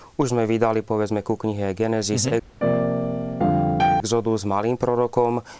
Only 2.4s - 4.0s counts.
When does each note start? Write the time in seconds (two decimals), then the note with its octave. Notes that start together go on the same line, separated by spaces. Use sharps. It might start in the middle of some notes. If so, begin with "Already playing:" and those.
2.61 C3 F3 A#3 D5
3.40 F2 D3 G3 F5
3.80 G5